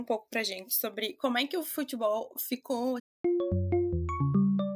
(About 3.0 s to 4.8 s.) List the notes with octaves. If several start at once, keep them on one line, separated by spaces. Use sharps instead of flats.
F4
C#5
F#2
F4
E2
C#6
C#3
G3
D5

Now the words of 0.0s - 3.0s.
pouco pra gente sobre como é que o futebol ficou,